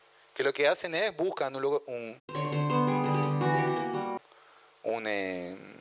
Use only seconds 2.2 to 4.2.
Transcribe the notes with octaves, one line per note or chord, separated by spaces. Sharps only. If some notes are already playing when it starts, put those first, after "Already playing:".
C5
D3 C#5
C#5
D3 C5
B3 C5
G3 G#4
D3 G#4
G4
D3
E3 F#4
E3 G4
F#4
A#3
G3 F#4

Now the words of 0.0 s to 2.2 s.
que lo que hacen es buscan